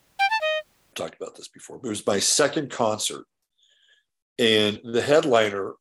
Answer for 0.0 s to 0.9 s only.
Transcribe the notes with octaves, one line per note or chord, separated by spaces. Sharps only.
G5
A5
D#5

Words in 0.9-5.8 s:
talked about this before, but it was my second concert. And the headliner